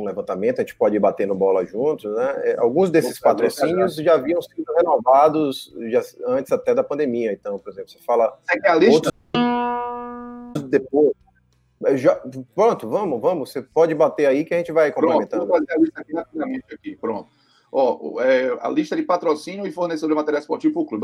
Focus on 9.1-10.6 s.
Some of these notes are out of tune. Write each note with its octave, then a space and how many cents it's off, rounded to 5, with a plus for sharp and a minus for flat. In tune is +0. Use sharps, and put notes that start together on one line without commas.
B3 -35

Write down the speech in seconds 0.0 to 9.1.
levantamento, a gente pode ir batendo bola juntos, né? É, alguns desses patrocínios já haviam sido renovados já, antes até da pandemia. Então, por exemplo, você fala. Você quer a lista?